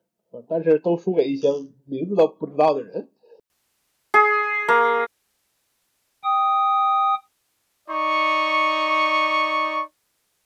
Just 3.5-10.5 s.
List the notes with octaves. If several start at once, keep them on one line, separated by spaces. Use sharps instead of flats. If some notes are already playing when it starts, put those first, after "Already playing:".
G#4
A#3
G5 D#6
D#4 D5 C#6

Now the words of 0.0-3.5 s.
但是都输给一些名字都不知道的人。